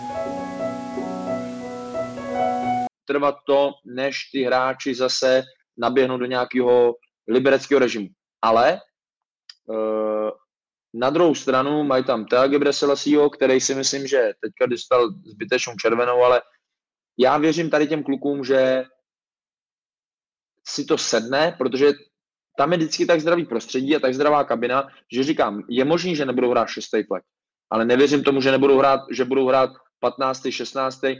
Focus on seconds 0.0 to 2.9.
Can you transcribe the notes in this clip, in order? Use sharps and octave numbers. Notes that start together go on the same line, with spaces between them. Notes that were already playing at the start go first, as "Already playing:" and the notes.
Already playing: B2 G#5
C#5
E5
F#3 C#4
C#5
B2 E5
F#3 C#4
B2 E5
B3
B2 E5
C#5
B3
F#5
E5
B2 F#5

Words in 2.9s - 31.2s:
trvat to, než ty hráči zase naběhnou do nějakého libereckého režimu. Ale na druhou stranu mají tam Tea Gebreselasího, který si myslím, že teďka dostal zbytečnou červenou, ale já věřím tady těm klukům, že si to sedne, protože tam je vždycky tak zdravý prostředí a tak zdravá kabina, že říkám, je možný, že nebudou hrát šestý plek, ale nevěřím tomu, že nebudou hrát, že budou hrát 15., 16.,